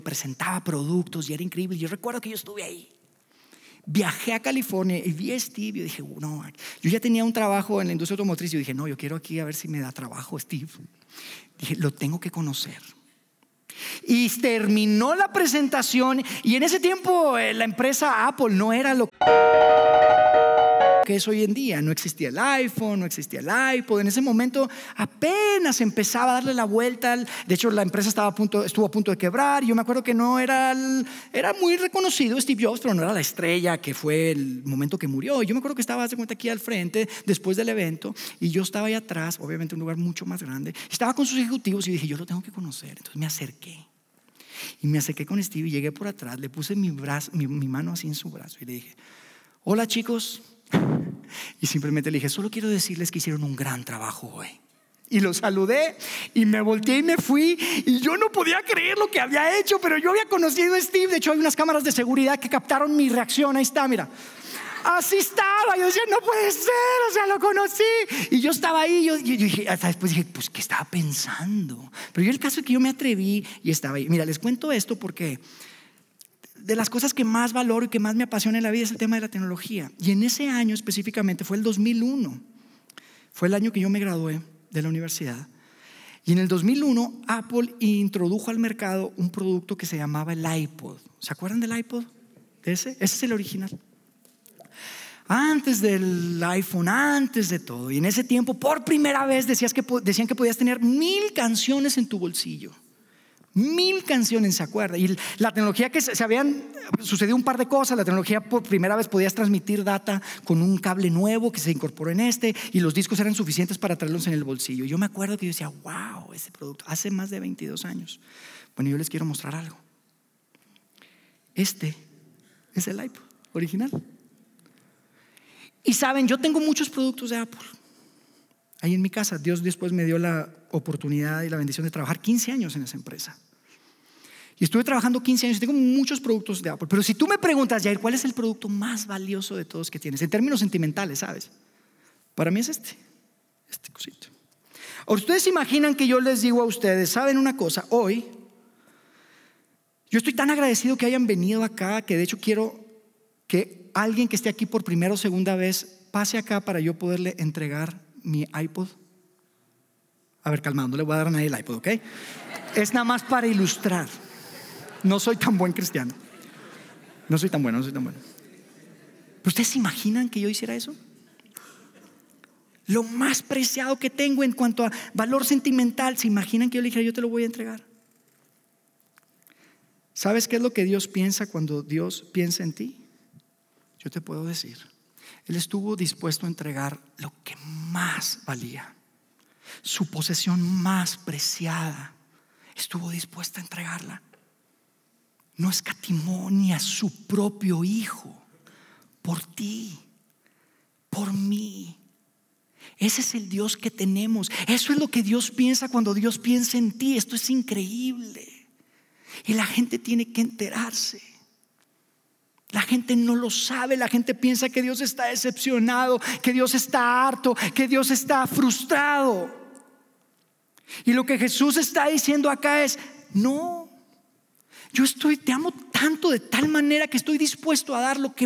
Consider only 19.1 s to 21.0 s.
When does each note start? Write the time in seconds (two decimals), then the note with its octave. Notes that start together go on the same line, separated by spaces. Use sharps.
19.21 F#5
19.27 A#4 D#5
19.53 D#5
19.61 F#5
19.69 D#5
19.77 F#5
19.85 D#5
19.93 F#5
20.02 D#5
20.10 F#5
20.18 D#5
20.26 F#5
20.34 A#4 D#5
20.57 F#5
20.80 C#5 F#5